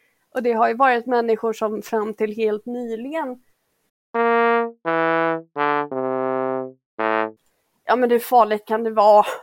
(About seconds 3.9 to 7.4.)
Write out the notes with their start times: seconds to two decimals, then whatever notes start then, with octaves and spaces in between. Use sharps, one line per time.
4.15 A#3
4.86 E3
5.57 D3
5.92 C3
6.99 A2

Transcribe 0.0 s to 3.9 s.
Och det har ju varit människor som fram till helt nyligen,